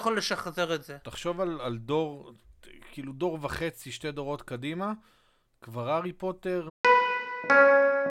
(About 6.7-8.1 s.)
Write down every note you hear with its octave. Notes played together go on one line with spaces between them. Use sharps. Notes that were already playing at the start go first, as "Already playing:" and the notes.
B4
C#4